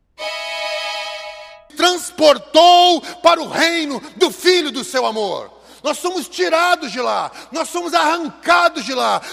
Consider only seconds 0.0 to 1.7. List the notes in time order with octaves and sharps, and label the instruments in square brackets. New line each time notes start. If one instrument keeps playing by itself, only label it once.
[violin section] D#5 E5 G#5 B5 C#7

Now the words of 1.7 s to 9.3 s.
transportou para o reino do Filho do seu amor. Nós somos tirados de lá, nós somos arrancados de lá,